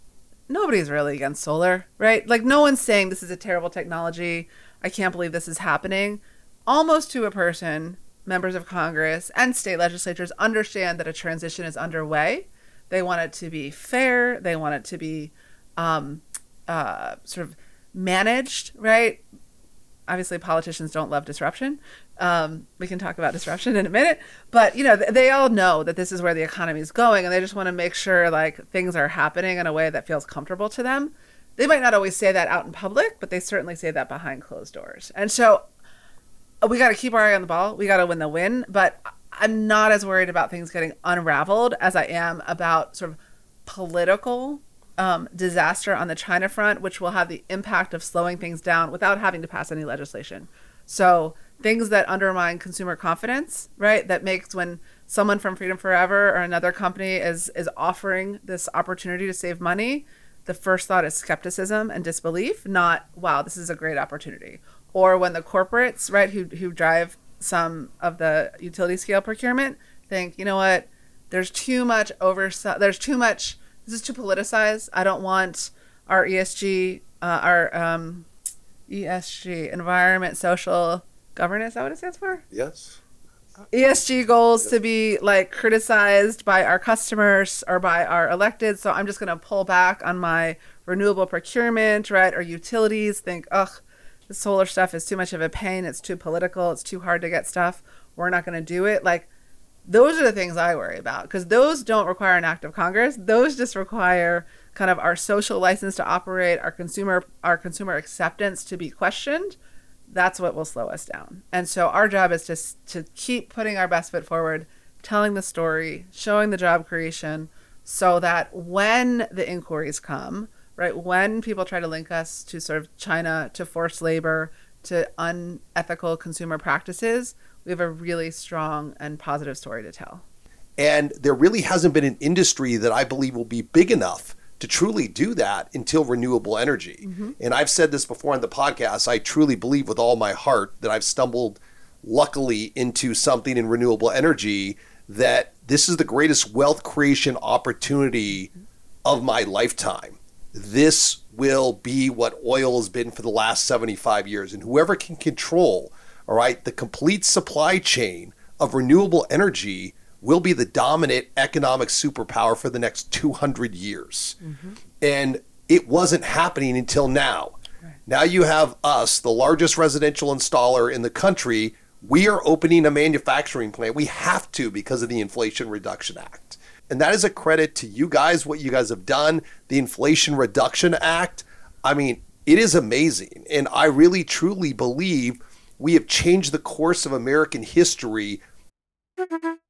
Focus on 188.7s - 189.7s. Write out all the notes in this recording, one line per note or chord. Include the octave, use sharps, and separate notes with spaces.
F#4
E4
E4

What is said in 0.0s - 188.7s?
nobody's really against solar, right? Like, no one's saying this is a terrible technology. I can't believe this is happening. Almost to a person, members of Congress and state legislatures understand that a transition is underway. They want it to be fair, they want it to be um, uh, sort of managed, right? Obviously, politicians don't love disruption. Um, we can talk about disruption in a minute, but you know they all know that this is where the economy is going, and they just want to make sure like things are happening in a way that feels comfortable to them. They might not always say that out in public, but they certainly say that behind closed doors. And so we got to keep our eye on the ball. We got to win the win, but I'm not as worried about things getting unraveled as I am about sort of political um, disaster on the China front, which will have the impact of slowing things down without having to pass any legislation. So things that undermine consumer confidence, right? That makes when someone from Freedom Forever or another company is is offering this opportunity to save money, the first thought is skepticism and disbelief, not wow, this is a great opportunity. Or when the corporates, right, who who drive some of the utility scale procurement think, you know what, there's too much oversight, there's too much, this is too politicized. I don't want our ESG, uh, our um, ESG, environment, social governance, is that what it stands for? Yes. ESG goals to be like criticized by our customers or by our elected. So I'm just going to pull back on my renewable procurement, right? Or utilities think, ugh, the solar stuff is too much of a pain. It's too political. It's too hard to get stuff. We're not going to do it. Like, those are the things I worry about because those don't require an act of Congress. Those just require kind of our social license to operate, our consumer our consumer acceptance to be questioned. That's what will slow us down. And so our job is to to keep putting our best foot forward, telling the story, showing the job creation, so that when the inquiries come, right, when people try to link us to sort of China, to forced labor, to unethical consumer practices, we have a really strong and positive story to tell. And there really hasn't been an industry that I believe will be big enough to truly do that until renewable energy. Mm-hmm. And I've said this before on the podcast. I truly believe with all my heart that I've stumbled luckily into something in renewable energy that this is the greatest wealth creation opportunity of my lifetime. This will be what oil has been for the last 75 years. And whoever can control all right, the complete supply chain of renewable energy will be the dominant economic superpower for the next 200 years. Mm-hmm. And it wasn't happening until now. Right. Now you have us, the largest residential installer in the country. We are opening a manufacturing plant. We have to because of the Inflation Reduction Act. And that is a credit to you guys, what you guys have done. The Inflation Reduction Act, I mean, it is amazing. And I really, truly believe we have changed the course of American history